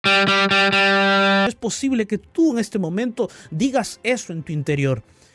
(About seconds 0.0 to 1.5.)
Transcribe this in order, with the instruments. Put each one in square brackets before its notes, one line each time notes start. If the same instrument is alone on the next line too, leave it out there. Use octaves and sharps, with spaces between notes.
[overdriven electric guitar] G3
G3
G3
G3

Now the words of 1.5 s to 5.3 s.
Es posible que tú en este momento digas eso en tu interior.